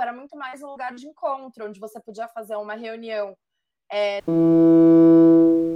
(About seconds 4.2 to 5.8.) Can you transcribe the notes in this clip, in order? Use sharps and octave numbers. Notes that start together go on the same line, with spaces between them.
E3